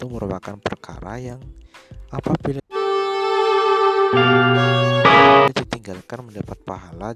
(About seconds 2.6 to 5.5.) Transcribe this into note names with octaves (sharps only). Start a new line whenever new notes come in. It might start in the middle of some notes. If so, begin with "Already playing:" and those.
G4 A4
B2 F5
C#5
C#3 C#4 E4 A#4 B4 D6 D#6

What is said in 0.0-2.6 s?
itu merupakan perkara yang apabila